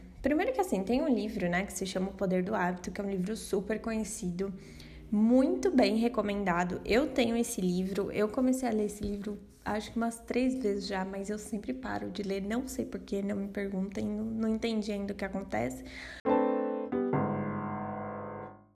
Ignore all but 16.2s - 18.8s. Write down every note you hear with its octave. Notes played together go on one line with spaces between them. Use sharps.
A3 C4 D4 B4 A5
G3 B3
G1 G#2